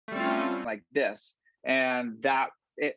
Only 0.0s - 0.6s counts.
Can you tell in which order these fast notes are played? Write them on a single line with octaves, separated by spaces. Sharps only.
A3 G3 C4 F4 C#4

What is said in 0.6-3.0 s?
like this and that it,